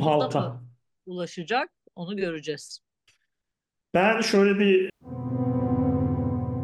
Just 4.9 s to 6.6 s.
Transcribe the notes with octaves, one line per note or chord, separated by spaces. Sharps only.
F2 G#2 B2 D3 B3 C4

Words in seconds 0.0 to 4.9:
halka. ulaşacak onu göreceğiz. Ben şöyle bir